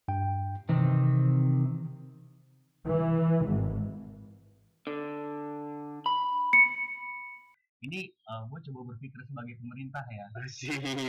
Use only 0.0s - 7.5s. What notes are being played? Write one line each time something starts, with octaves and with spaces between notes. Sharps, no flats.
G2 G5
C3 D#3 E3 C4
E3
G#1
D3
B5
C#7